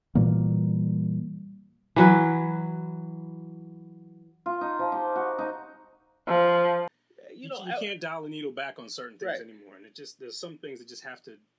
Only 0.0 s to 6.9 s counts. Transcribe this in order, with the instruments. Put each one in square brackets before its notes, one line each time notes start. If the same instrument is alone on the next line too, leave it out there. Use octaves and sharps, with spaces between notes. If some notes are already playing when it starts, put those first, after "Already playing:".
[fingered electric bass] A#2 E3 G3 A#3
[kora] E3 F#3 B4
[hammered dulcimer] F4
D#4
F3
G4
F#4
D#4
[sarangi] F3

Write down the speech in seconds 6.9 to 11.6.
you you, know you I- can't dial the needle back on certain things Right. anymore, and it just there's some things that just have to,